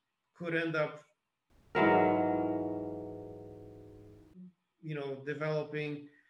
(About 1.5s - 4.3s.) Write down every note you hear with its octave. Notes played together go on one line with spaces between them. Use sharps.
G#2 E3 F#3 A#4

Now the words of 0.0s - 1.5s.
could end up,